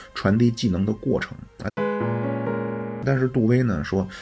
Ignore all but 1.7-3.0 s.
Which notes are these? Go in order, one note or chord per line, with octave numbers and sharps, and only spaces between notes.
G#3 B4
A#2
C#4
G#3 A#4